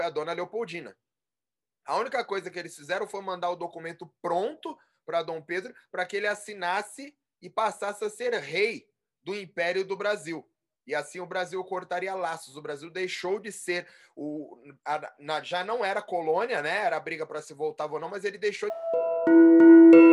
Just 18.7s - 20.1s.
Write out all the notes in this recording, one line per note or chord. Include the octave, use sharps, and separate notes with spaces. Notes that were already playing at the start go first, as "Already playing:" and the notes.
Already playing: E5
B4
E4
E4
B4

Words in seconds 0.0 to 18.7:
a dona Leopoldina. A única coisa que eles fizeram foi mandar o documento pronto para Dom Pedro para que ele assinasse e passasse a ser rei do Império do Brasil. E assim o Brasil cortaria laços. O Brasil deixou de ser o. A, na, já não era colônia, né? Era briga para se voltar ou não, mas ele deixou